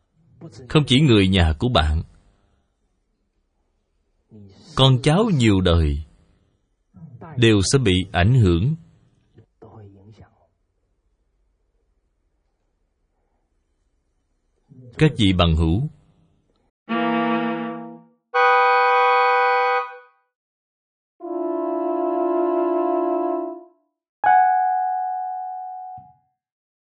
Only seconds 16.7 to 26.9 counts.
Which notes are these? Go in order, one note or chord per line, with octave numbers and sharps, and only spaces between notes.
E3 A#3
B4 G5 C#6 D#6 F#6
D4 E4 F4
F#5 G#5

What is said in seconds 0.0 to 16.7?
Không chỉ người nhà của bạn. Con cháu nhiều đời đều sẽ bị ảnh hưởng. Các vị bằng hữu,